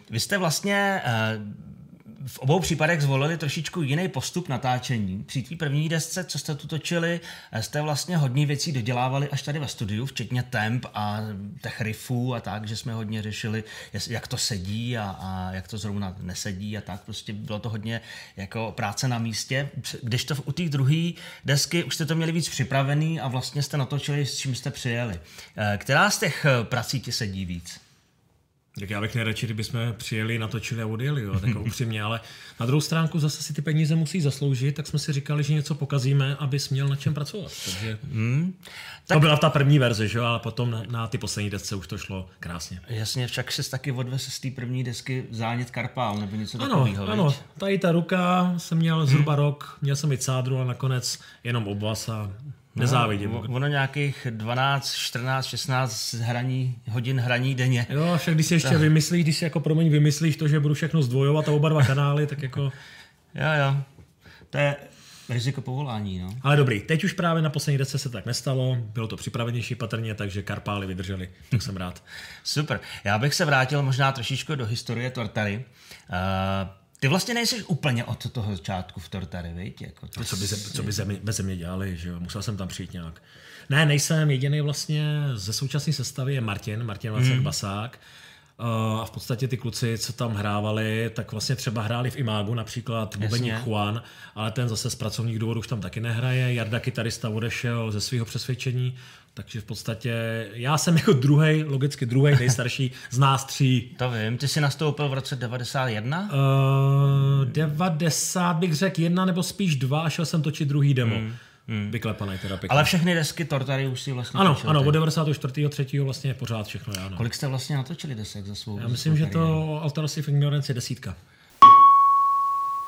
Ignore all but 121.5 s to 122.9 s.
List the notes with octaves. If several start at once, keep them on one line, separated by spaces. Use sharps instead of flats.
C#6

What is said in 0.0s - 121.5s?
vy jste vlastně uh, v obou případech zvolili trošičku jiný postup natáčení. Při té první desce, co jste tu točili, jste vlastně hodně věcí dodělávali až tady ve studiu, včetně temp a těch riffů a tak, že jsme hodně řešili, jak to sedí a, a jak to zrovna nesedí a tak. Prostě bylo to hodně jako práce na místě. Když to u té druhé desky už jste to měli víc připravený a vlastně jste natočili, s čím jste přijeli. Eh, která z těch prací ti sedí víc? Tak já bych nejradši, kdyby jsme přijeli, natočili a odjeli, jo, tak upřímně, ale na druhou stránku zase si ty peníze musí zasloužit, tak jsme si říkali, že něco pokazíme, aby měl na čem pracovat. Takže hmm. tak... To byla ta první verze, že? ale potom na, na ty poslední desce už to šlo krásně. Jasně, však se taky odvez z té první desky zánět Karpál nebo něco ano, takového. Ano, tady ta ruka jsem měl zhruba hmm. rok, měl jsem i cádru a nakonec jenom obvaz a Nezávidím. No, ono nějakých 12, 14, 16 hraní, hodin hraní denně. Jo, však když si ještě tak. vymyslíš, když si jako promiň vymyslíš to, že budu všechno zdvojovat a oba dva kanály, tak jako... jo, jo. To je riziko povolání, no. Ale dobrý, teď už právě na poslední desce se tak nestalo, bylo to připravenější patrně, takže karpály vydrželi, tak jsem rád. Super. Já bych se vrátil možná trošičku do historie Tortary. Uh, ty vlastně nejsi úplně od toho začátku v Tortary, viď? Jako ty co by, ze, co by země, bez země dělali, že jo? Musel jsem tam přijít nějak. Ne, nejsem jediný vlastně ze současné sestavy je Martin, Martin Vacek hmm. Basák. Uh, a v podstatě ty kluci, co tam hrávali, tak vlastně třeba hráli v Imágu, například bubeník Juan, ale ten zase z pracovních důvodů už tam taky nehraje. Jarda kytarista odešel ze svého přesvědčení, takže v podstatě já jsem jako druhý, logicky druhý nejstarší z nás tří. To vím, ty jsi nastoupil v roce 91? Uh, 90 bych řekl jedna nebo spíš dva a šel jsem točit druhý demo. Hmm. Hmm. Vyklepaný teda pěkně. Ale všechny desky Tortary už si vlastně Ano, ano, od 94. 3. vlastně pořád všechno já. No. Kolik jste vlastně natočili desek za svou Já myslím, že to Alternative Ignorance je desítka.